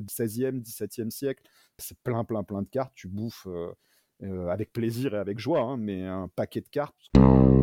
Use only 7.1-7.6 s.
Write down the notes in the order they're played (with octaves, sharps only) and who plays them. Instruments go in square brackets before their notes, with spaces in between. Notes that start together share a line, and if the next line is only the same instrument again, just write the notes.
[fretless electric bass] C2